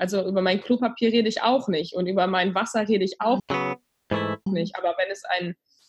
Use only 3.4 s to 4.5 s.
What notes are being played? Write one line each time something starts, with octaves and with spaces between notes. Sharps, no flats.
C#3 F#3 B3
G#2 E3 A3 E4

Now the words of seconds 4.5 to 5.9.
mhm. nicht. Aber wenn es ein